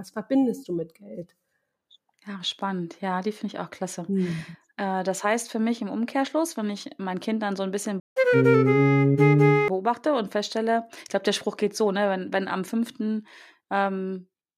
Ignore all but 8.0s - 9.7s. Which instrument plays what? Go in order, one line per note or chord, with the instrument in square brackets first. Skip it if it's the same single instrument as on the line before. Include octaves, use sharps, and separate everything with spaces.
[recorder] C5
B4
[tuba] C3 [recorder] A#4
[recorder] A#4
A4
G#4
[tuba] C#3
[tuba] D3 [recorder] G#4
[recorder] G#4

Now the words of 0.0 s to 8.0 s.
Was verbindest du mit Geld? Ja, spannend. Ja, die finde ich auch klasse. Hm. Äh, das heißt für mich im Umkehrschluss, wenn ich mein Kind dann so ein bisschen